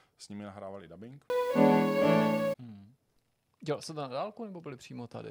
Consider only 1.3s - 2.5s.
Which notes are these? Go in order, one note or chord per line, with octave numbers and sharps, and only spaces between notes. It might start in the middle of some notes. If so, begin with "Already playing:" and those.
Already playing: B4
E3 G#3 B3 D4 C#5
A2 E3 A3 D4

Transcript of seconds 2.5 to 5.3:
Mm. Dělal se to na dálku nebo byli přímo tady?